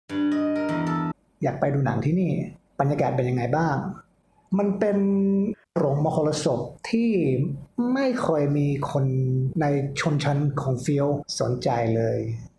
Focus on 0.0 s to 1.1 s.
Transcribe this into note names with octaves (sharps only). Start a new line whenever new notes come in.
G2
D#5
A#4
E2
A4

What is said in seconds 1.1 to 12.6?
อยากไปดูหนังที่นี่บรรยากาศเป็นยังไงบ้างมันเป็นโรงมหรสพที่ไม่ค่อยมีคนในชนชั้นของฟิลสนใจเลย